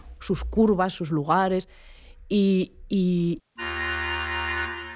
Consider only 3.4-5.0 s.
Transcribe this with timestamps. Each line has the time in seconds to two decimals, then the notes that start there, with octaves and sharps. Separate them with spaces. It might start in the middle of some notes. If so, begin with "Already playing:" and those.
3.58 D#2 F4 A#5 F#6 A#6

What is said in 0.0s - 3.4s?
sus curvas, sus lugares. Y,